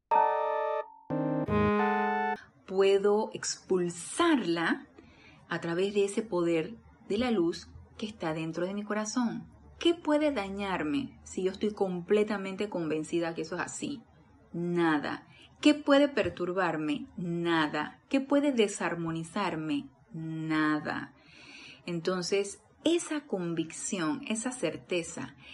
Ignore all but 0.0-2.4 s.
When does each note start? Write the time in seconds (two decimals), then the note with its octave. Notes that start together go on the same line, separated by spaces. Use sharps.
0.11 C#4 A4 D5 D#5 A5 A#5
1.10 D#3 C4 D4
1.48 D#2 G#2 G#3
1.79 A4 F#5 A5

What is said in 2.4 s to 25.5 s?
puedo expulsarla a través de ese poder de la luz que está dentro de mi corazón. ¿Qué puede dañarme si yo estoy completamente convencida que eso es así? Nada. ¿Qué puede perturbarme? Nada. ¿Qué puede desarmonizarme? Nada. Entonces, esa convicción, esa certeza,